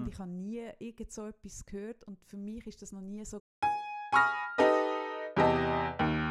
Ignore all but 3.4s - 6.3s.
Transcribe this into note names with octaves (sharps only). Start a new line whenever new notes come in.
G#5
G#5 B5 C#6 D#6 F6 A#6
D#4 G4 A4 B4 D#5
E2 C3 G4 D#5 A5
D#2